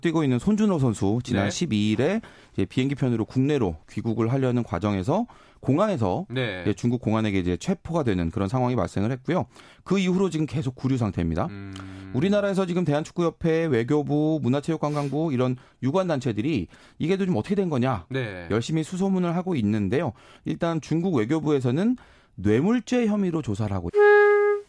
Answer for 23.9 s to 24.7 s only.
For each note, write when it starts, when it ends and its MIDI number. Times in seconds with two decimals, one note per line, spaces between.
23.95 24.53 68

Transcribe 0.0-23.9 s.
뛰고 있는 손준호 선수 지난 네. 12일에 이제 비행기 편으로 국내로 귀국을 하려는 과정에서 공항에서 네. 중국 공안에게 이제 체포가 되는 그런 상황이 발생을 했고요. 그 이후로 지금 계속 구류 상태입니다. 음. 우리나라에서 지금 대한축구협회, 외교부, 문화체육관광부 이런 유관 단체들이 이게 좀 어떻게 된 거냐 네. 열심히 수소문을 하고 있는데요. 일단 중국 외교부에서는 뇌물죄 혐의로 조사를 하고